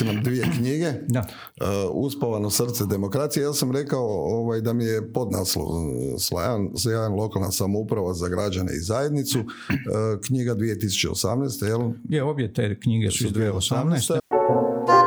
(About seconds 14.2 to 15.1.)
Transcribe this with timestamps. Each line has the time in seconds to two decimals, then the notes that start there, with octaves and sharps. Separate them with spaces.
14.31 F#4 A4 C#5
14.48 B2 A#3 C4
14.88 F4 G4 B4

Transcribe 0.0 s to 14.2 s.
nam dvije knjige, da. Uspavano srce demokracije. Ja sam rekao ovaj, da mi je podnaslov slajan, slajan lokalna samouprava za građane i zajednicu, knjiga 2018. Jel? Je, obje te knjige su 2018.